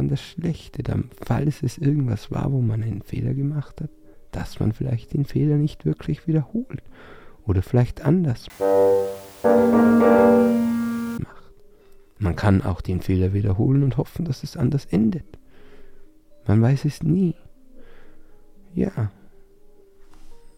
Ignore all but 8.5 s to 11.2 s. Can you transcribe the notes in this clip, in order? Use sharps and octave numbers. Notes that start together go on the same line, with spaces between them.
G2
G2 A#3
G#2 A#3
G2 A#3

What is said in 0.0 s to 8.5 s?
an das Schlechte, dann, falls es irgendwas war, wo man einen Fehler gemacht hat, dass man vielleicht den Fehler nicht wirklich wiederholt oder vielleicht anders